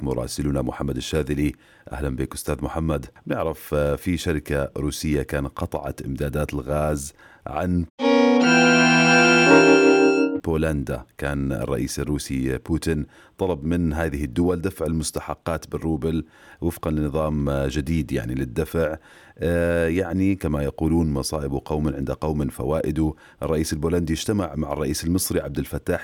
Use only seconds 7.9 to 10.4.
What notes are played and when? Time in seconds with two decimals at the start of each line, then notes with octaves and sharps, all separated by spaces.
8.01 B3 C#4 A#4
8.43 E3 F4 G5 F6 E7
9.47 C#4 D#4 G4 A#4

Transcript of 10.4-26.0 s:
بولندا. كان الرئيس الروسي بوتين طلب من هذه الدول دفع المستحقات بالروبل وفقا لنظام جديد يعني للدفع. آه، يعني كما يقولون مصائب قوم عند قوم فوائد الرئيس البولندي اجتمع مع الرئيس المصري عبد الفتاح